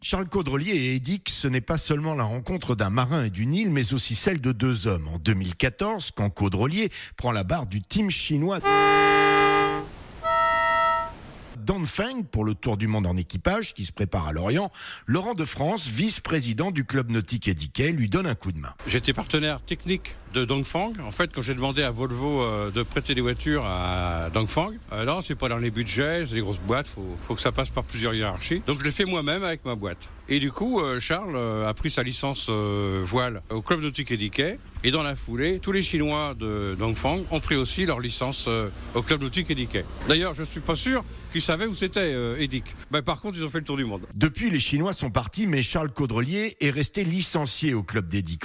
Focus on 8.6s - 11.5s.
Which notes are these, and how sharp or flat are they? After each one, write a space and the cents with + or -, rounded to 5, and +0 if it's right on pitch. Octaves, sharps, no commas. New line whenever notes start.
D3 +40 G#4 -45
E5 +0 A#5 +0